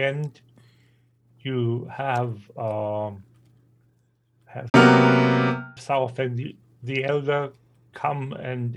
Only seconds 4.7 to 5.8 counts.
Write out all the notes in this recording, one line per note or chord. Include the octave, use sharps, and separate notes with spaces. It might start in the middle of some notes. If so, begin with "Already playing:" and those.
C3 F#3 A#3 B3 F6